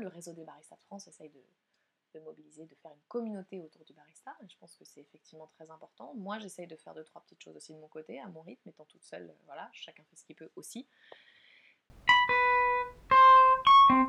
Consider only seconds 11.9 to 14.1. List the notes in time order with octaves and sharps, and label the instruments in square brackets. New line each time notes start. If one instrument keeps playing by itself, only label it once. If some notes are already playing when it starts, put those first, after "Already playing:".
[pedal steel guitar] B5
B4
C5
C#6
C4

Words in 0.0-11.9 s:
le réseau des baristas de France essaye de, mobiliser, de faire une communauté autour du barista, et je pense que c'est effectivement très important. Moi, j'essaye de faire deux, trois petites choses aussi de mon côté, à mon rythme, étant toute seule, euh, voilà, chacun fait ce qu'il peut aussi.